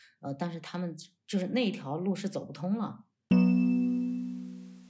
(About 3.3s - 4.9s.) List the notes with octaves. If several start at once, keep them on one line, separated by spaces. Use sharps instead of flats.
F#3 B3 E7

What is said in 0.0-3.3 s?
呃，但是他们就是那条路是走不通了，